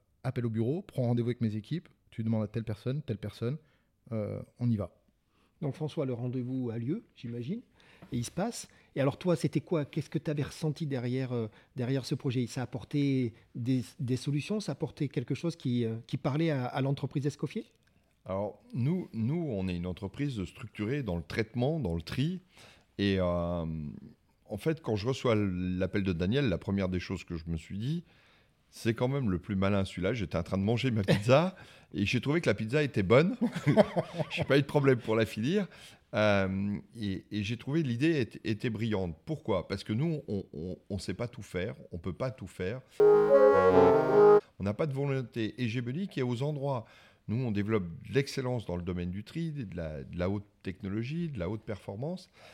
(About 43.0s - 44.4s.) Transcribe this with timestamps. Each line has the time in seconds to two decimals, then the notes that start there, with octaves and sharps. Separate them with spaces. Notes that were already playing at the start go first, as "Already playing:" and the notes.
Already playing: D#3 G#4
43.13 G#3
43.27 C#5
43.33 C#4
43.39 C5
43.50 F#2 B4
43.62 A#4
43.72 C3 A4
43.92 D#3
44.06 G4
44.12 G#3 G#4